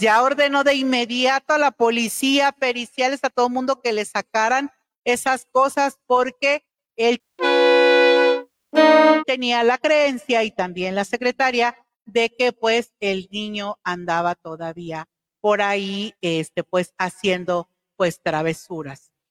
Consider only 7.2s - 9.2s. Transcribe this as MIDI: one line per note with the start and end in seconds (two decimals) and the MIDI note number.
7.41 8.35 61
7.41 8.35 65
7.41 8.35 71
8.74 9.17 58
8.74 9.17 62
8.74 9.17 63